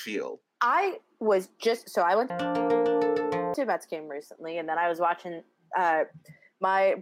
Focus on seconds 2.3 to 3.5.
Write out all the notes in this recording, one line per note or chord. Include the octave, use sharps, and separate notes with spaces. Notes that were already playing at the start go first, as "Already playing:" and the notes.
Already playing: F3
D4
A#3
A#3
D4
A4
A4
F3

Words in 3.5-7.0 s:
to a Mets game recently, and then I was watching. Uh, my